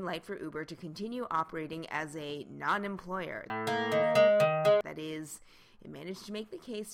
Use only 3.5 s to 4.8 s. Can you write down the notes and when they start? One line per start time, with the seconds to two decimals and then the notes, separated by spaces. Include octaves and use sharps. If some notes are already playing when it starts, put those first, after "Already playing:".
Already playing: A2
3.67 A#3
3.92 D#3
4.15 G#3
4.40 D#3
4.65 G#3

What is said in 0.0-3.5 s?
light for Uber to continue operating as a non employer.